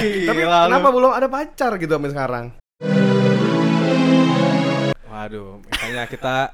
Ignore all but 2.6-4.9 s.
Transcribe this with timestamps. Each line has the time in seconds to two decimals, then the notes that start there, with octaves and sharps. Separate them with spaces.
2.79 C3 D#3 G3 B4
3.28 E3 A3 C#4 B4
3.75 E3 G#3 C4 C5
4.23 C#3 E3 G#3 C#5